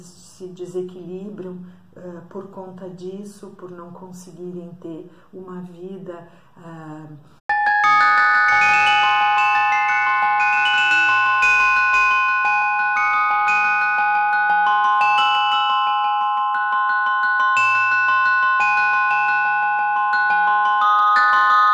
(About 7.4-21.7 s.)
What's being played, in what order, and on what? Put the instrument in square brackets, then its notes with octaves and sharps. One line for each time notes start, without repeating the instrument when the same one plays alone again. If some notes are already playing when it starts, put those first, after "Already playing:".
[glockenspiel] G#5 A6
G#5 G#6
D#6 C#7
F#6 A6
F#6 A6
F#6 A6
C#7
G#5
D#7
G#5 E7
G#5 F#7
C6
G#5
C6 E7
G#5 A6
G#5 C7
F#6 C#7
C6
G#5
F#6 D#7
E7
F#6
F#7
F#6 E7
F#6 E7
C6
C6
F#6 D#7
C6
F#6
C6 D#7
C6
F#6
G#5 D#7
G#5
F#6
D#6 C#7
D#6
G#5
F#6 D#7
F#6
F#6
G#5
G#5
F#6
G#5
C6
C6
G#5 E7
E6 F#7
G#5 F#7
E6 F#7
C6
G#5
G#5
C6
C6
F#6
C6
F#6
C6
F#6
C6
C6 E7
F#6
F#6
C6
F#6
C6
G#5 D#7
F#6
C6
G#5 E7
F#6
G#5
G#5
G#5
C6
F#6
G#5
C6
C6
D#6
D#6
F#6 A6
C6
D#6